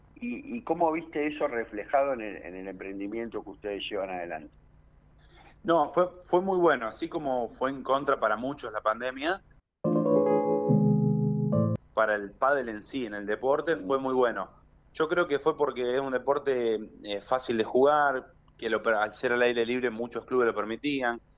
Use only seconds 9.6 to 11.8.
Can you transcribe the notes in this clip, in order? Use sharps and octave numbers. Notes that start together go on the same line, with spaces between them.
E3 A3 D4 F4 C5 D5
C5 D5
B4 C#5
G#4
G#4
C3 D#3 G#3 B3
A2 E3 A3 C5 D5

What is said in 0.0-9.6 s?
¿Y, cómo viste eso reflejado en el, emprendimiento que ustedes llevan adelante? No, fue, fue muy bueno. Así como fue en contra para muchos la pandemia,